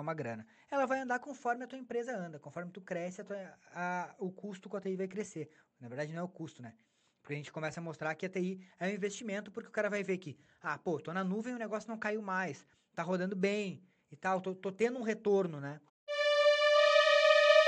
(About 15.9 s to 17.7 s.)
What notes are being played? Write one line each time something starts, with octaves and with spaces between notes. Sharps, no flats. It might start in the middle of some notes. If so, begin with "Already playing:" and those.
D5
D#5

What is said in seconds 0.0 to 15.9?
uma grana. Ela vai andar conforme a tua empresa anda, conforme tu cresce, a tua, a, o custo com a TI vai crescer. Na verdade, não é o custo, né? Porque a gente começa a mostrar que a TI é um investimento, porque o cara vai ver que, ah, pô, tô na nuvem, o negócio não caiu mais, tá rodando bem e tal, tô, tô tendo um retorno, né?